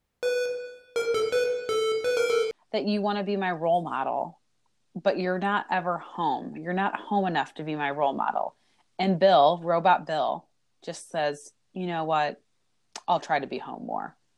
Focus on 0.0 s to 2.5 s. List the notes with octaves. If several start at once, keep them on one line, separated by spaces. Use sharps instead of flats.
B4
A#4
A4
B4
A4
B4
A#4
A4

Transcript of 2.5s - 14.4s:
that you want to be my role model, but you're not ever home. You're not home enough to be my role model." And Bill, robot Bill, just says, "You know what? I'll try to be home more."